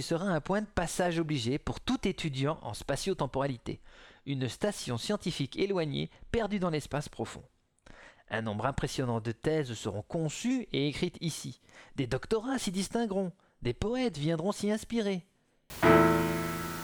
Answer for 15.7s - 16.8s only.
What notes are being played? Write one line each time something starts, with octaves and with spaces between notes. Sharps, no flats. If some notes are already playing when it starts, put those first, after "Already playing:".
E2 A#2 A3 E4